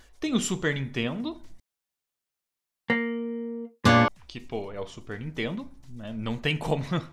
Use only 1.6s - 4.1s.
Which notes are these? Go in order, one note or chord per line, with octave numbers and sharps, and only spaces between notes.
A#3
A#2 G#3 B3 D4 F4 C#5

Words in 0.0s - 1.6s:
Tem o Super Nintendo,